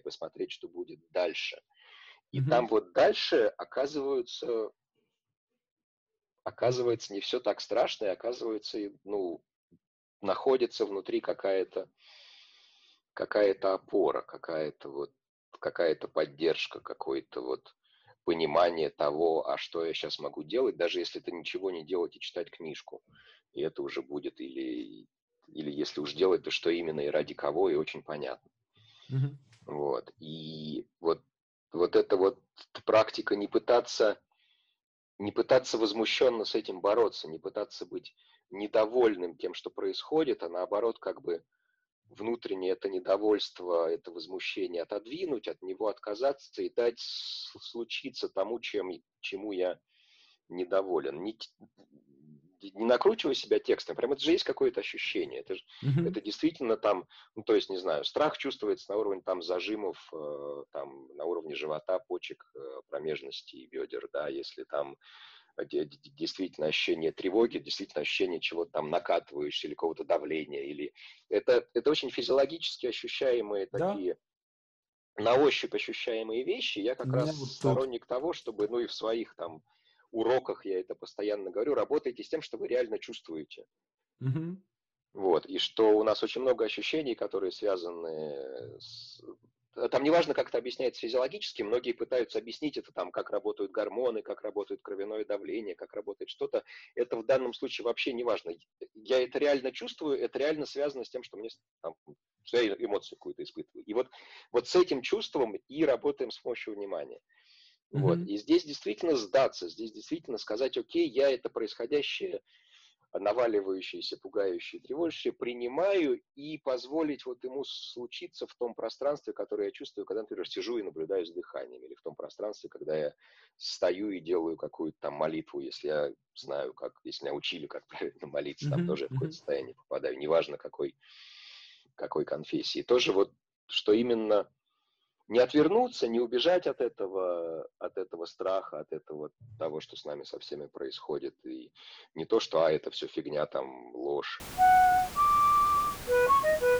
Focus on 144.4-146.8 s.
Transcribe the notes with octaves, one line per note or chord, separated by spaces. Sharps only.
F#5
D6
B4
C#6
D#5
B4